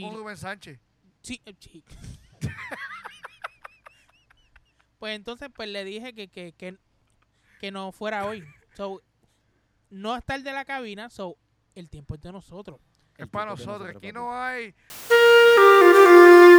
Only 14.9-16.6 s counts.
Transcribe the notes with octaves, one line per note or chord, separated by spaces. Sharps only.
A#4
G4
F4
G4
F4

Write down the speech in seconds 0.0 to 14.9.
con Rubén Sánchez. Sí, eh, sí. pues entonces, pues le dije que, que, que, que no fuera hoy. So, no está el de la cabina, so, el tiempo es de nosotros. Es para nosotros. nosotros, Aquí no hay,